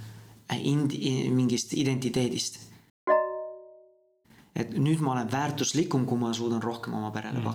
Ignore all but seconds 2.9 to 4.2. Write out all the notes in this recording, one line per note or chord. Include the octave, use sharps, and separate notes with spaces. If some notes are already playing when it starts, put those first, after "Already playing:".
F#4 D5 D#5 A#5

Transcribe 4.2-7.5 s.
et nüüd ma olen väärtuslikum, kui ma suudan rohkem oma perele mm -hmm.